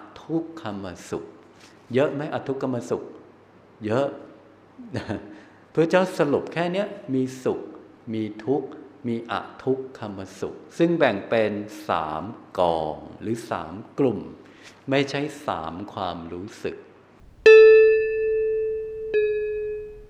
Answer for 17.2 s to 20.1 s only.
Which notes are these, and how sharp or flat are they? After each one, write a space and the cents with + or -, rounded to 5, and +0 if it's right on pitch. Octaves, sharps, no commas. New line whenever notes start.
A4 -5
G#4 +35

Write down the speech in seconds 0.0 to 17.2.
ทุกขมสุขเยอะไหมอะทุกขมสุขเยอะพระเจ้าสรุปแค่นี้มีสุขมีทุกข์มีอะทุกขมสุข ซึ่งแบ่งเป็นสามกองหรือสามกลุ่มไม่ใช่สามความรู้สึก